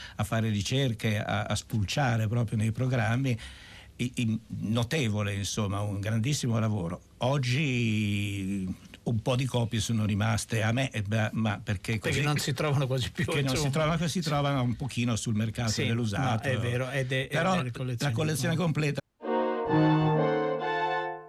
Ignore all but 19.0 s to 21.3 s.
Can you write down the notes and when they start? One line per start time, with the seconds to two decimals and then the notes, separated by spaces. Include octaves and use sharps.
19.23 A#3 D#4 F#4 C5
19.68 D#3 F#4 C5 F#5 A5
20.13 A#3 C#4 A4 C5 F#5
20.59 F4 A4 C5 F#5 A5